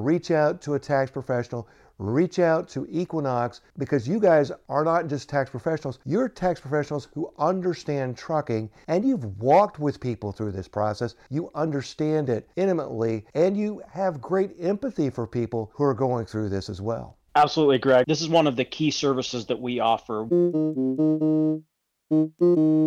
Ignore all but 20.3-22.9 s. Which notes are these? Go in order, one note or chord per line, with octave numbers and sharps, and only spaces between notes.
F3
D#3
C3
D#3
D#3
D#3
F3
D#3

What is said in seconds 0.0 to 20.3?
reach out to a tax professional reach out to Equinox because you guys are not just tax professionals, you're tax professionals who understand trucking and you've walked with people through this process. You understand it intimately and you have great empathy for people who are going through this as well. Absolutely, Greg. This is one of the key services that we offer.